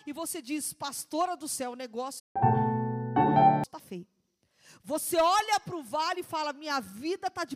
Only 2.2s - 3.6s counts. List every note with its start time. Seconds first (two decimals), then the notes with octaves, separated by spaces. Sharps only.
2.36 G5
2.42 B2 A3 F#5 A5
3.16 D3 F#3 A3 F#5 A5
3.35 E5 G5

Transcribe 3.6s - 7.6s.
está feio. Você olha para o vale e fala: minha vida está de